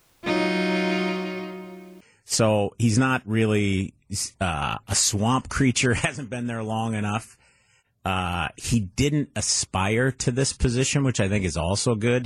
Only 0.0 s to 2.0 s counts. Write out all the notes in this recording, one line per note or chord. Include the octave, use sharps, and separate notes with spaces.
F#3 D#4 F4